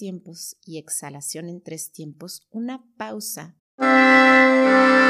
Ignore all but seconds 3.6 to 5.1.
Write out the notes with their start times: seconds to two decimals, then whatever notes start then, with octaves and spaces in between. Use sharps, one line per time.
3.81 C4 D4 G4 E5
4.64 G3 D4 A4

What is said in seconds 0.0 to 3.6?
tiempos y exhalación en tres tiempos una pausa